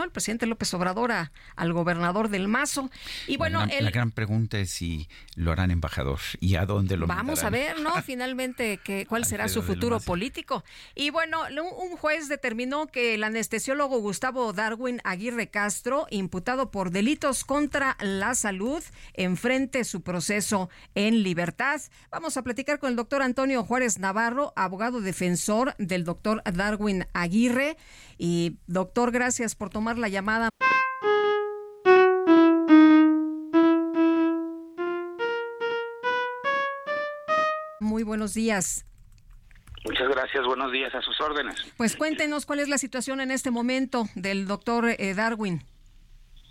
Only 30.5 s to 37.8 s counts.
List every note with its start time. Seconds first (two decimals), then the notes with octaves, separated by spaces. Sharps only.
30.62 C5
31.03 G#4
31.86 F#4
32.28 E4
32.69 D#4
33.54 E4
33.95 E4
34.78 F4
35.20 A#4
35.61 A#4
36.04 B4
36.45 C#5
36.87 D5
37.29 D#5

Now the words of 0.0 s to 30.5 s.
El presidente López Obrador al gobernador del Mazo. Y bueno, la, gran pregunta es si lo harán embajador y a dónde lo Vamos a ver, ¿no? Finalmente, que, cuál será su futuro político. Y bueno, un juez determinó que el anestesiólogo Gustavo Darwin Aguirre Castro, imputado por delitos contra la salud, enfrente su proceso en libertad. Vamos a platicar con el doctor Antonio Juárez Navarro, abogado defensor del doctor Darwin Aguirre. Y doctor, gracias por tomar la llamada.